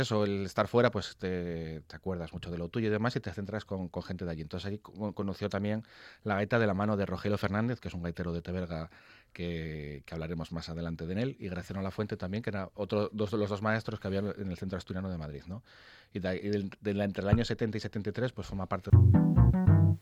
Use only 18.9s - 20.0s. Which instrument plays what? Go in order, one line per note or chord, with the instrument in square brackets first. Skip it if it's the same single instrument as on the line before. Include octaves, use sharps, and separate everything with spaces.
[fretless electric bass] F#2 A#2
E3 G3 B3 D4
C2 A#2 F3
F#3
G2 D#3 E3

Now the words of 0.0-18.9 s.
eso, el estar fuera, pues te, te, acuerdas mucho de lo tuyo y demás y te centras con, con gente de allí. Entonces allí conoció también la gaita de la mano de Rogelio Fernández, que es un gaitero de Teberga que, hablaremos más adelante de él, y Graciano La Fuente también, que era otro dos de los dos maestros que había en el Centro Asturiano de Madrid. ¿no? Y, de, entre el año 70 y 73 pues forma parte